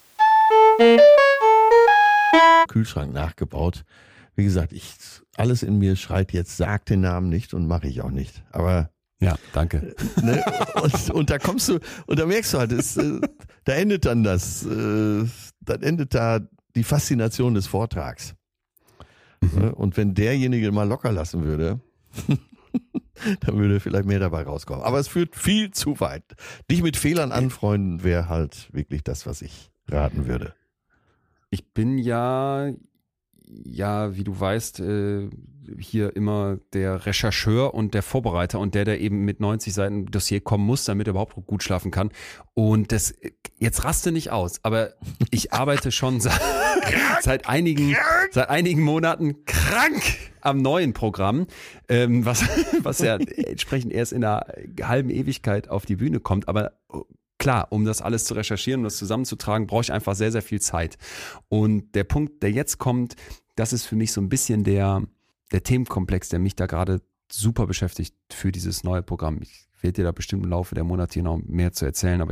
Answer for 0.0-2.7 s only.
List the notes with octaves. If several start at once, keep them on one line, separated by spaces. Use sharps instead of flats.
A5
A4
A#3
D5
C#5
A4
A#4
G#5
E4